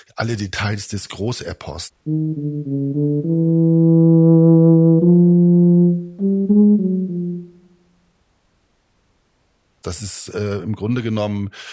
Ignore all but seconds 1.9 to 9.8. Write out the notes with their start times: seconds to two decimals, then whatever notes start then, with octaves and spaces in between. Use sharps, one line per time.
2.07 D#3
2.36 D3
2.65 C#3
2.94 D3
3.24 E3
5.02 F3
6.20 G3
6.49 G#3
6.78 F#3
7.08 F3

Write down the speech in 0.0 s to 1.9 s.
alle Details des Großepos.